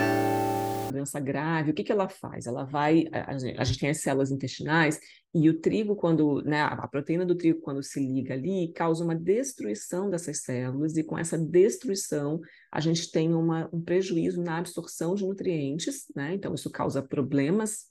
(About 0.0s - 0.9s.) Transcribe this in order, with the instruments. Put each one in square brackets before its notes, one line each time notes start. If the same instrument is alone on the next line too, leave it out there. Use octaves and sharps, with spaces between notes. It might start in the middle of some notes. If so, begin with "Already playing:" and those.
Already playing: [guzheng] A2 G3 D4 G4 A4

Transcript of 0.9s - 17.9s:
doença grave, o que, que ela faz? Ela vai, a, a gente tem as células intestinais, e o trigo, quando, né, a proteína do trigo, quando se liga ali, causa uma destruição dessas células, e com essa destruição, a gente tem uma, um prejuízo na absorção de nutrientes, né? Então, isso causa problemas